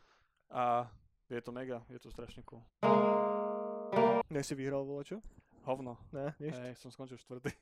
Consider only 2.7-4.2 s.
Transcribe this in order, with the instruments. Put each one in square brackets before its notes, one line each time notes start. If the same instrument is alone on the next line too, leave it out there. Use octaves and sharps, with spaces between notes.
[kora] G#3 A#3
G3 A#3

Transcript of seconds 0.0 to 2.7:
A je to mega, je to strašne cool.